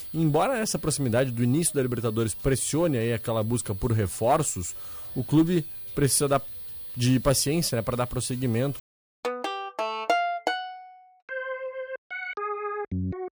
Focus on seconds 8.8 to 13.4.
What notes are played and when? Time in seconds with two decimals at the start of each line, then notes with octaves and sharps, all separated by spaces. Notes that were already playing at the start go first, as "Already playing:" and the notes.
9.25 B3
9.44 G4
9.79 A3
10.10 F5
10.47 F#5
11.29 C5
12.11 F#5
12.37 G#4
12.92 F#2
13.12 F#4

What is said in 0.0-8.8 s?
Embora essa proximidade do início da Libertadores pressione aí aquela busca por reforços, o clube precisa da, de paciência né, para dar prosseguimento,